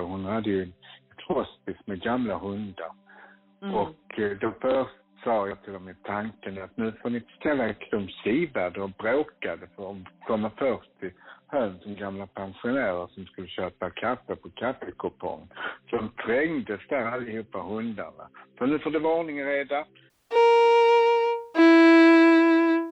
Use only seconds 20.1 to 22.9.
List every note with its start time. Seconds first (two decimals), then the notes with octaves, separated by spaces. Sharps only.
20.32 A#4
21.56 E4